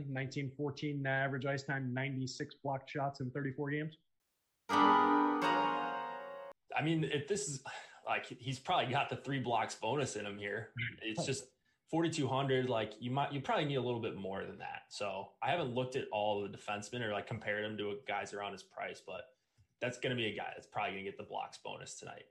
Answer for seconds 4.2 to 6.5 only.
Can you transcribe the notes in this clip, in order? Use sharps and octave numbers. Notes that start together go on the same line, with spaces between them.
B3 D4 G4 G#4 A#4
C5 C#5 F5 F#5 G#5 A#5